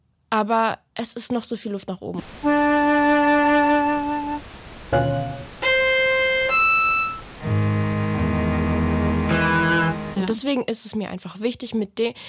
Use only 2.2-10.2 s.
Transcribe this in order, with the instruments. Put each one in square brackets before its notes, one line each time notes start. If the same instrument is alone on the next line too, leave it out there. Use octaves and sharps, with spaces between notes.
[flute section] D4 A5
[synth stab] D#2 B2 D3 C#4 F4 F#6
[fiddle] C5
E6
[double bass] G#2 [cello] D#3 G#3
[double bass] E2
[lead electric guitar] E3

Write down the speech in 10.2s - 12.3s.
Und deswegen ist es mir einfach wichtig, mit dem,